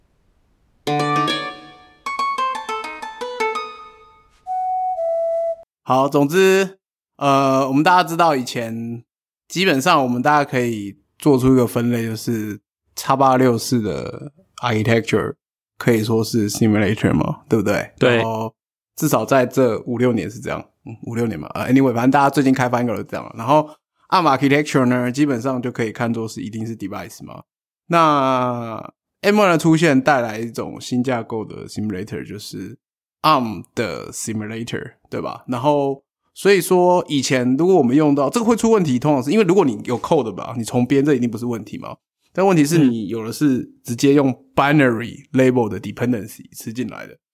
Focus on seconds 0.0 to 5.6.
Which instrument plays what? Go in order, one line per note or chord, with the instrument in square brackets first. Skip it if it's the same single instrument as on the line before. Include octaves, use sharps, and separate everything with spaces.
[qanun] D3
D5
D#4
C#5 D5
[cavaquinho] C#6
C#6
C5
A5
A4
D#4
A5
B4
A4
D#6
[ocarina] F#5
E5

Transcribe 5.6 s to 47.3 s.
好，总之，呃，我们大家知道以前基本上我们大家可以做出一个分类，就是 叉八六四的 architecture。可以说是 simulator 嘛，对不对？对。然后至少在这五六年是这样，嗯，五六年嘛。呃，anyway，反正大家最近开发应该都这样了。然后 ARM architecture 呢，基本上就可以看作是一定是 device 嘛。那 M1 的出现带来一种新架构的 simulator，就是 ARM 的 simulator，对吧？然后所以说以前如果我们用到这个会出问题，通常是因为如果你有 code 吧，你重编这一定不是问题嘛。但问题是你有的是直接用 binary label 的 dependency 吃进来的